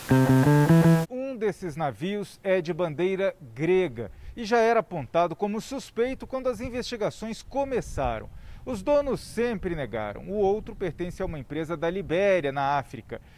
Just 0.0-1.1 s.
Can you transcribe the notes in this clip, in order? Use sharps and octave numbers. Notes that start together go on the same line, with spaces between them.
C3
C3
D3
E3
E3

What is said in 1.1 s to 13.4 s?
Um desses navios é de bandeira grega e já era apontado como suspeito quando as investigações começaram. Os donos sempre negaram. O outro pertence a uma empresa da Libéria, na África.